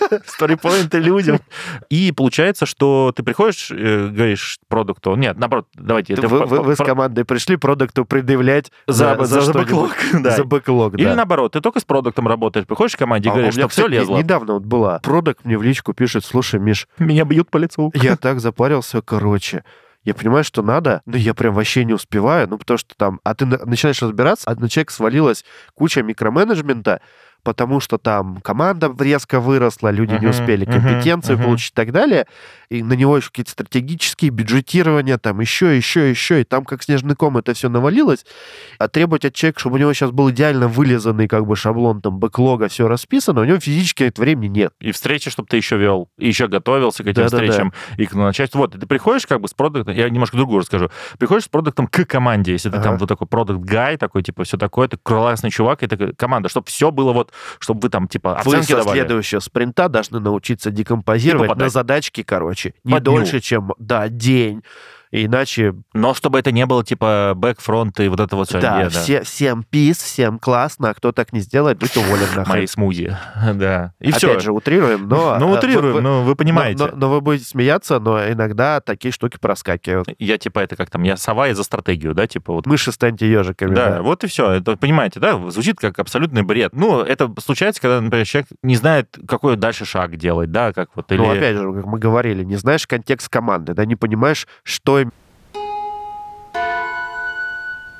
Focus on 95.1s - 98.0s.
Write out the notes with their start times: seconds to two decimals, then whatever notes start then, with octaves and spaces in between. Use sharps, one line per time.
95.54 G#4
96.54 F4 A4 B5 F#6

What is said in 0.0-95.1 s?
сторипоинты людям. И получается, что ты приходишь, э, говоришь продукту, нет, наоборот, давайте... Ты, вы, вы, вы с командой пришли продукту предъявлять за, за, за, за бэклог. Да. За бэклог, Или да. наоборот, ты только с продуктом работаешь, приходишь к команде и а говоришь, что все лезло. Недавно вот была. Продукт мне в личку пишет, слушай, Миш... Меня бьют по лицу. Я так запарился, короче я понимаю, что надо, но я прям вообще не успеваю, ну, потому что там, а ты начинаешь разбираться, а на человека свалилась куча микроменеджмента, потому что там команда резко выросла, люди uh-huh, не успели компетенцию uh-huh, получить и так далее, и на него еще какие-то стратегические бюджетирования, там еще, еще, еще, и там как снежный ком это все навалилось, а требовать от человека, чтобы у него сейчас был идеально вылизанный как бы шаблон там бэклога, все расписано, у него физически это времени нет. И встречи, чтобы ты еще вел, и еще готовился к этим да, встречам, да, да. и к начальству. Вот, и ты приходишь как бы с продуктом, я немножко другую расскажу, приходишь с продуктом к команде, если ты ага. там вот такой продукт гай, такой, типа, все такое, ты классный чувак, и такая команда, чтобы все было вот чтобы вы там, типа, оценки вы со следующего спринта должны научиться декомпозировать типа на задачки, короче, не дольше, дню. чем, да, день иначе... Но чтобы это не было типа back, front и вот это вот все. Да, yeah, все, да. всем peace, всем классно, а кто так не сделает, будет уволен нахрен. Мои смузи, да. И Опять все. же, утрируем, но... Ну, утрируем, вы, но вы понимаете. Но, но, но вы будете смеяться, но иногда такие штуки проскакивают. Я типа это как там, я сова и за стратегию, да, типа вот... Мыши станьте ежиками. Да, да, вот и все. Это, понимаете, да, звучит как абсолютный бред. Ну, это случается, когда, например, человек не знает, какой дальше шаг делать, да, как вот... Или... Ну, опять же, как мы говорили, не знаешь контекст команды, да, не понимаешь, что им